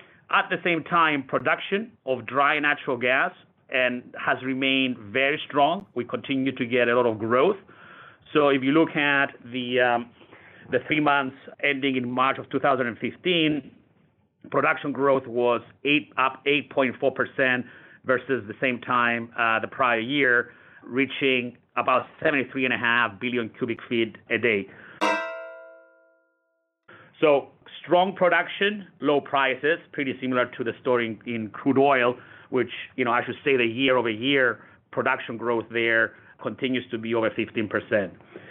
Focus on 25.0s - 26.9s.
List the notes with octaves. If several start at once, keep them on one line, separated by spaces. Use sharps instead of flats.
E4 A#4 C5 D5 E5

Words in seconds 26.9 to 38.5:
So strong production, low prices, pretty similar to the story in, crude oil, which you know I should say the year over year production growth there continues to be over 15%.